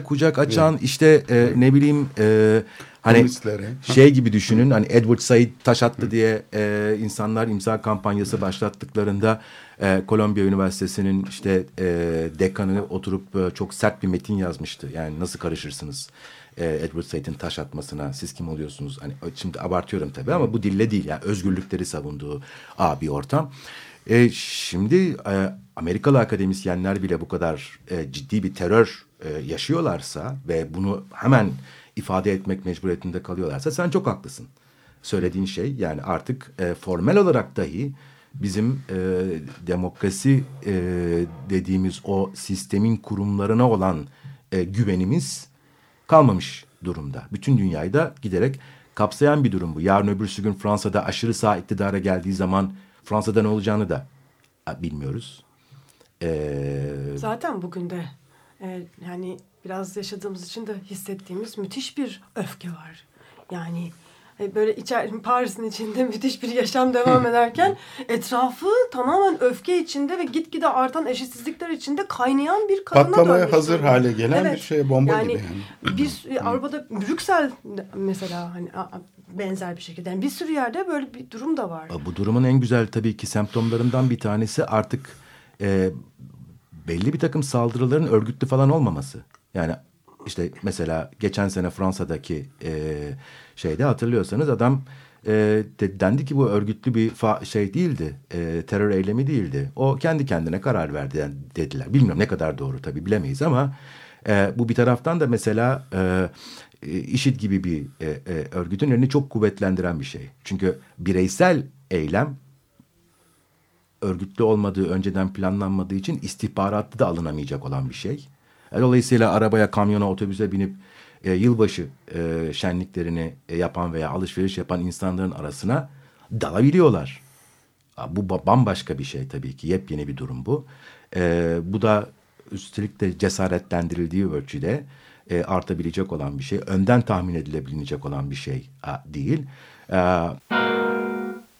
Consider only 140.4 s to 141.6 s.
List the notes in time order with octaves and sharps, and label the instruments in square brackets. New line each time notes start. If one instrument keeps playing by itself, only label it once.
[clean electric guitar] G#3 A#3 F#4 A#4 B4 F5